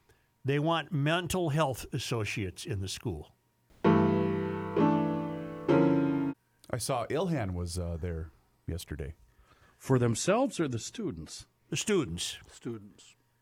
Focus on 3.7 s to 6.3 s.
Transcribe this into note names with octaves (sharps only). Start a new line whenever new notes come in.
G2 E3 A3
E3 A3 D4
D3 F3 C#4 E4 A#4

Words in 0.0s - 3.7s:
they want mental health associates in the school.